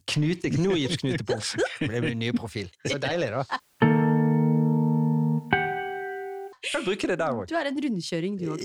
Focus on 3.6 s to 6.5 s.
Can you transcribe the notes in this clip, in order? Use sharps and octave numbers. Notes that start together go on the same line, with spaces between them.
D#3 A#3 A4
G4 F#5